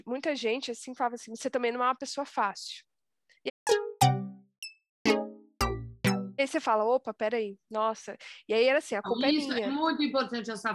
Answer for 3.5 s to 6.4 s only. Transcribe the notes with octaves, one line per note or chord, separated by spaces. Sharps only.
G#4 A#4 G#5
C3 G3 F#5 G5 D6 A#6
E7
A3 C#4 D#4 G#4
A#1 G4 D6 B6
B2 G3 E6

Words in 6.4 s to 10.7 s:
aí você fala, opa, peraí, nossa. E aí era assim, a culpa é Isso é minha. é muito importante essa